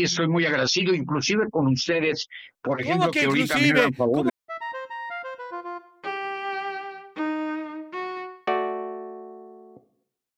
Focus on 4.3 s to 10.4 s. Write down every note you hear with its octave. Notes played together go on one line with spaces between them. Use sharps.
E5
A#5
C5
A#5
F5
C5
B4
F4
F4
G4
D#4
F#4
A3 F#4 D5